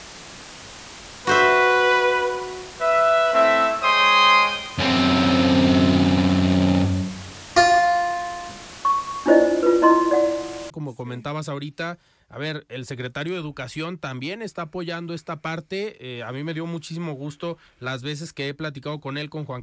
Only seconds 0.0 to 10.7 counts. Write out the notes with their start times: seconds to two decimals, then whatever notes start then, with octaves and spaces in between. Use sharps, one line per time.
1.27 F#4 B4 C5 E5
2.80 B4 E5
3.34 A3 C4 E4 E5
3.82 G#3 C5 C#5 G5 C6 D#6
4.78 F#2 C4
7.57 F4
8.85 C#6
9.26 D4 E4 F4 C5 D5 D#5
9.63 F4 B4
9.82 E4 D#5 A#5 C6
10.11 D5 F#5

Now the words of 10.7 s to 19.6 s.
como comentabas ahorita, a ver, el secretario de Educación también está apoyando esta parte. Eh, a mí me dio muchísimo gusto las veces que he platicado con él, con Juan